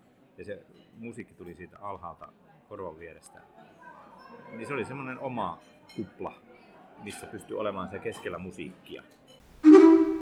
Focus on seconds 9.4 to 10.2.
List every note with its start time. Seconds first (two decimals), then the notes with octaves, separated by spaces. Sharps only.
9.64 D#4
9.72 G4
9.80 E4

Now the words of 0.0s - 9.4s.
ja se musiikki tuli siitä alhaalta korvan vierestä. Niin se oli semmoinen oma kupla, missä pystyi olemaan se keskellä musiikkia.